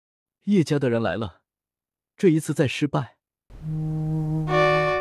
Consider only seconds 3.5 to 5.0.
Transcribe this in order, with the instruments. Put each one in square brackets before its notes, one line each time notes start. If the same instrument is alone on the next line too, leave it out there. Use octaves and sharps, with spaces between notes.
[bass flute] D#3
[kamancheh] F#4 D5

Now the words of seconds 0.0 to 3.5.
叶家的人来了，这一次再失败，